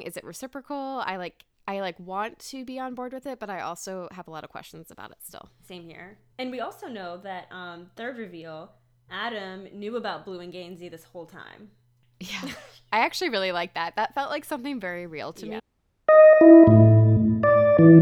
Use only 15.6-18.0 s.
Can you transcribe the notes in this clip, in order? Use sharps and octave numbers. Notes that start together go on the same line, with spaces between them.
D#5
E4
A2
D5
E3